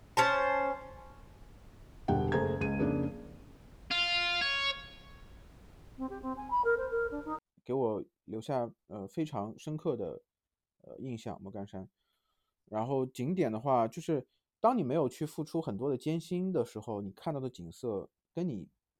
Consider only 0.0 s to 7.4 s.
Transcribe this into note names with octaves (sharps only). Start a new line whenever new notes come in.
C#4 C5 A5
E1 D3 G3 F#5 G5
F#1 A3 G#4 C5 A#5 G#6
C#2 G#3 D#7
F2 C#3 A#3 D4
F4
C#5
C4
G4
C4
G#5
B5
A#4
C5
A#4
D4
D#4